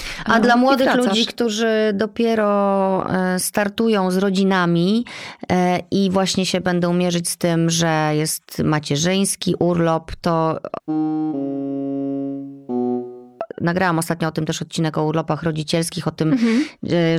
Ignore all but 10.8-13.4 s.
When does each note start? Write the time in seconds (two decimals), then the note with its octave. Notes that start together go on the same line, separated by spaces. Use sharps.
10.88 D#3
11.33 C#3
12.69 B2